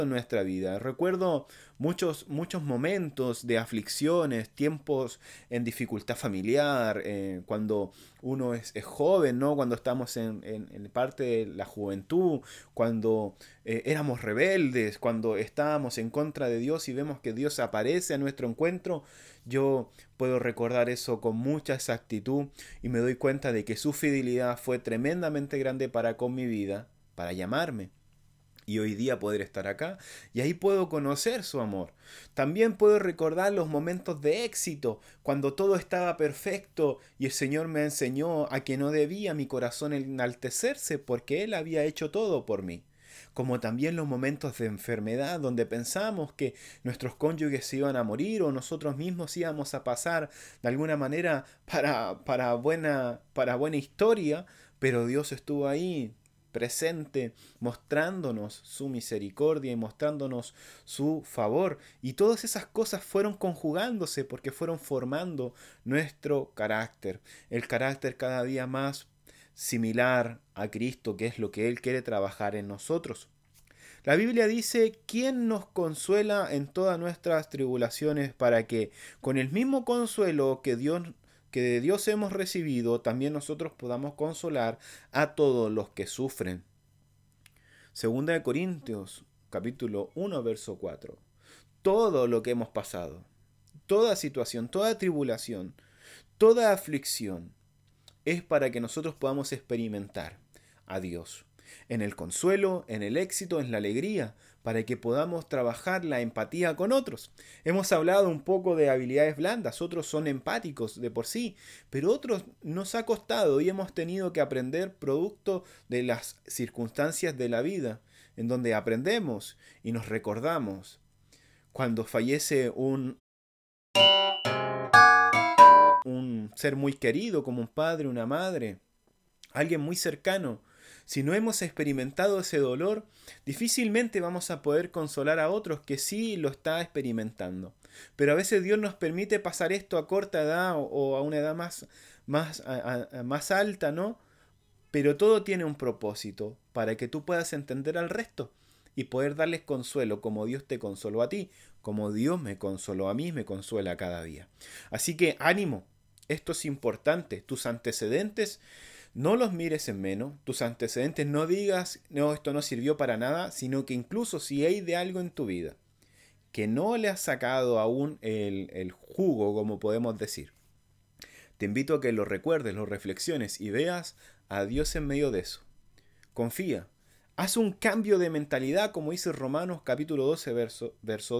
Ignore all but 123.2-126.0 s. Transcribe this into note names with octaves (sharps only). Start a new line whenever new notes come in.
G3 F#4 F7 F#7
F#2 C3 G#3
F#2 F#5 G#5 D6
E4 F5 C#7
D#2 G#2 D5 B5 G6